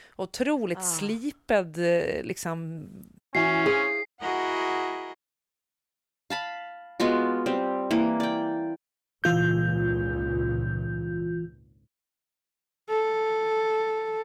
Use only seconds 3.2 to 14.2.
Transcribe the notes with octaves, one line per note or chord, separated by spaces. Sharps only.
E3 C#4 F#4 C7
G#4 C5 C#5 F5
E4 F#4 G#4 A#4 D#5 F#5
F5 A5 B5
G#3 B3 F4 F#4
G3 C4
E3 A#3
D5 G5
G#1 C#2 A#2 E3 F4 G6
A4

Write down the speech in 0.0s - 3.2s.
otroligt slipad eh, liksom,